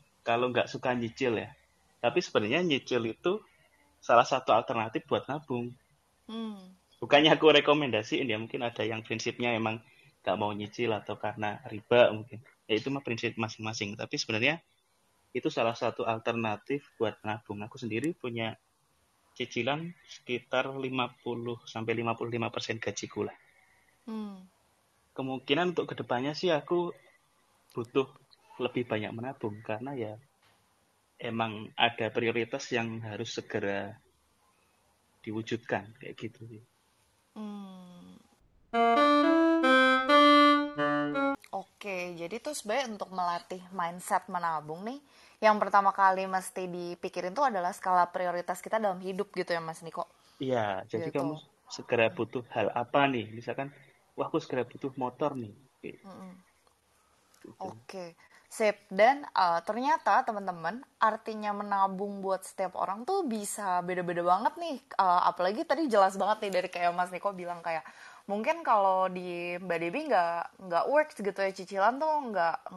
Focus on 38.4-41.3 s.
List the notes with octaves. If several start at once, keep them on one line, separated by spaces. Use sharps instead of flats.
A#3
D4
E4
C4
D4
D3
C#4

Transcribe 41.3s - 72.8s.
Oke, jadi tuh sebenarnya untuk melatih mindset menabung nih, yang pertama kali mesti dipikirin tuh adalah skala prioritas kita dalam hidup gitu ya Mas Niko. Iya, jadi Gitu. kamu segera butuh hal apa nih? Misalkan, wah aku segera butuh motor nih. Gitu. Oke, sip. Dan uh, ternyata teman-teman, artinya menabung buat setiap orang tuh bisa beda-beda banget nih. Uh, apalagi tadi jelas banget nih dari kayak Mas Niko bilang kayak mungkin kalau di Mbak Debbie nggak nggak works gitu ya cicilan tuh nggak